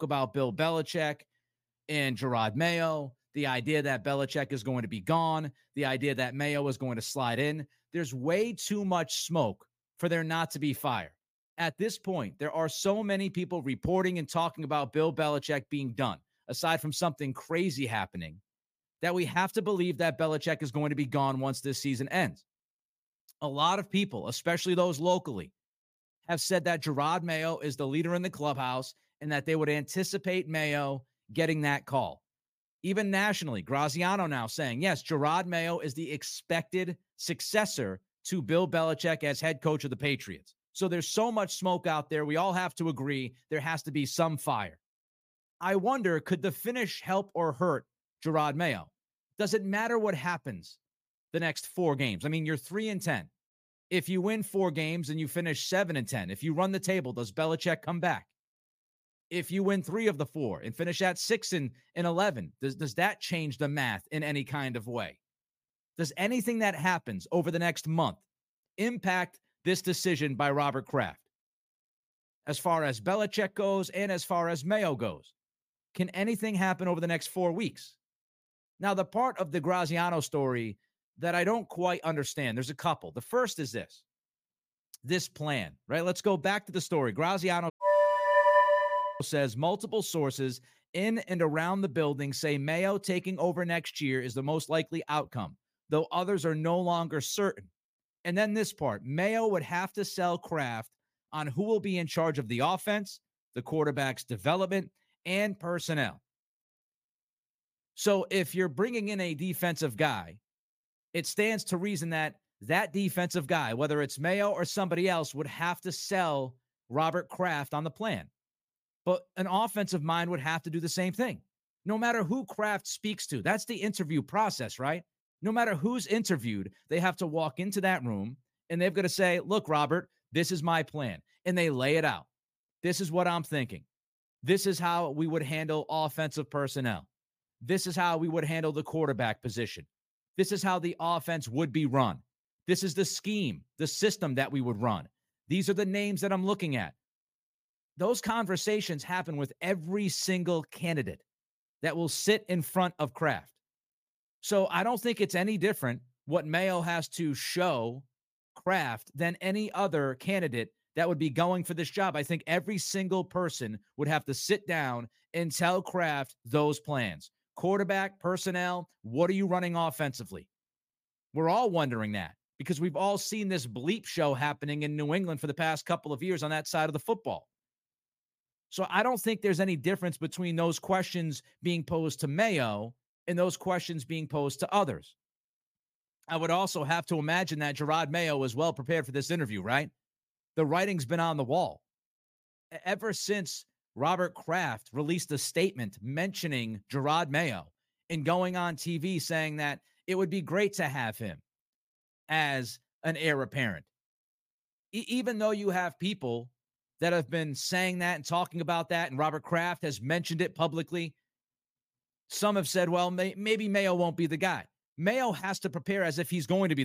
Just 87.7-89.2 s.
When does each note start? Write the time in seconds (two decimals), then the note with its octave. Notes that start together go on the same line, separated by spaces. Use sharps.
87.82 D5 B5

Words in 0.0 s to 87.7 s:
about Bill Belichick and Jerod Mayo the idea that Belichick is going to be gone, the idea that Mayo is going to slide in. There's way too much smoke for there not to be fire. At this point, there are so many people reporting and talking about Bill Belichick being done, aside from something crazy happening, that we have to believe that Belichick is going to be gone once this season ends. A lot of people, especially those locally, have said that Jerod Mayo is the leader in the clubhouse and that they would anticipate Mayo getting that call. Even nationally, Graziano now saying, yes, Jerod Mayo is the expected successor to Bill Belichick as head coach of the Patriots. So there's so much smoke out there. We all have to agree there has to be some fire. I wonder could the finish help or hurt Jerod Mayo? Does it matter what happens the next four games? I mean, you're three and 10. If you win four games and you finish seven and 10, if you run the table, does Belichick come back? If you win three of the four and finish at six and, and 11, does, does that change the math in any kind of way? Does anything that happens over the next month impact this decision by Robert Kraft? As far as Belichick goes and as far as Mayo goes, can anything happen over the next four weeks? Now, the part of the Graziano story that I don't quite understand, there's a couple. The first is this this plan, right? Let's go back to the story. Graziano